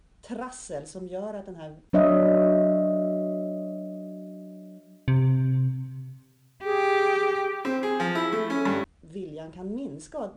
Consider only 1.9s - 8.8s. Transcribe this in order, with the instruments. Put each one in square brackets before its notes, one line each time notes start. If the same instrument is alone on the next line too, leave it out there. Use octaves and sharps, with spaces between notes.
[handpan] F#3 D4 C#5 D#5 E5
[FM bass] C3
[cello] G4 [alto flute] G#4
[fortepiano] C4
G#4
F3
E4
A3
C#4
G2